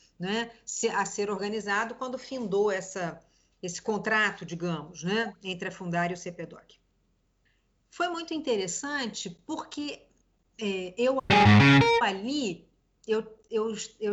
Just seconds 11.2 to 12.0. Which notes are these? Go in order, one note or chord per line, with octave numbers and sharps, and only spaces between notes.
G3 G#4
G#2
C#3
A#4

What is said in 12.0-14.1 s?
ali, eu, eu, eu